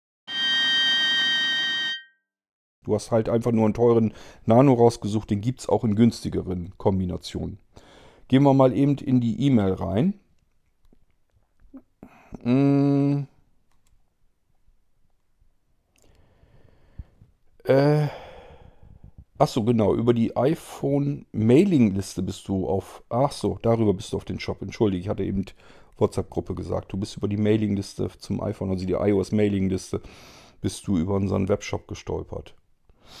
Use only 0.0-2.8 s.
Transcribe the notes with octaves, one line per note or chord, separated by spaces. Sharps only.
G6 A#6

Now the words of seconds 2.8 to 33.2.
Du hast halt einfach nur einen teuren Nano rausgesucht, den gibt es auch in günstigeren Kombinationen. Gehen wir mal eben in die E-Mail rein. Hm. Äh. Achso, genau, über die iPhone-Mailing-Liste bist du auf. Ach so, darüber bist du auf den Shop. Entschuldige, ich hatte eben WhatsApp-Gruppe gesagt. Du bist über die Mailingliste zum iPhone, also die iOS-Mailingliste, bist du über unseren Webshop gestolpert.